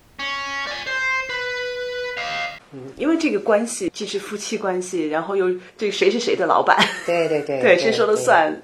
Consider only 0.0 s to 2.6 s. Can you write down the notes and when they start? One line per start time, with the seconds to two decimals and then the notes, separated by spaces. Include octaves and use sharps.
0.19 C#4
0.67 D5 G#5
0.87 C5
1.30 B4
2.17 D#5 F5